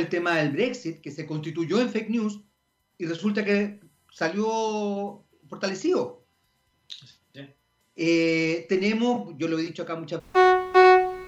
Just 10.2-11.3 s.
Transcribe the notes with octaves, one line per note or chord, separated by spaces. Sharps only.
F#4
F#4